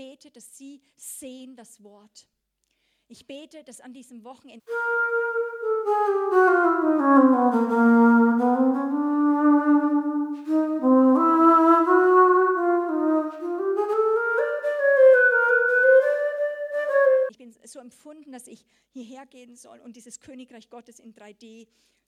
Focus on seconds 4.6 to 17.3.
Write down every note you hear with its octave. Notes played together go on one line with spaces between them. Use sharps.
A#4
A4
G#4
G4
F#4
F4
E4
D#4
C#4
C4
B3
A#3
A#3
B3
C4
C#4
D4
D#4
C4
E4
F#4
F4
D#4
F4
G4
G#4
G#4
A4
A#4
D5
D5
C#5
C5
B4
A#4
B4
B4
C5
D5
D5
D5
C#5
C5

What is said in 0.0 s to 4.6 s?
bete, dass sie sehen das Wort. Ich bete, dass an diesem Wochenende,